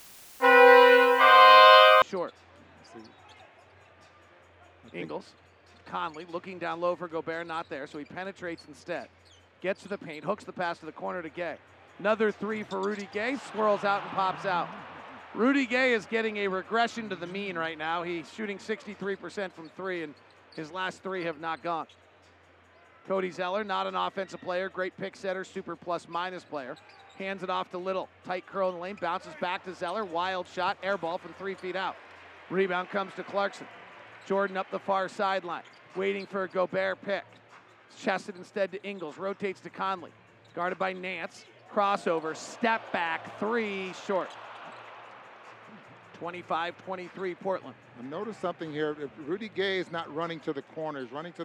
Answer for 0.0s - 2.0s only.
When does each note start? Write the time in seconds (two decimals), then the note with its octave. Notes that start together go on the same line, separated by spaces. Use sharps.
0.42 C4 B4
1.19 C5 D#5 F#5 C6 D6